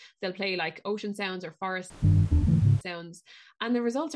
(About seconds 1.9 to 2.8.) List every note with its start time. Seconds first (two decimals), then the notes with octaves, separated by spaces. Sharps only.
2.02 F1 G2 D#3 D4
2.31 D1 E2 D4
2.47 G#2 D3 E3 A3
2.61 G#2 C#3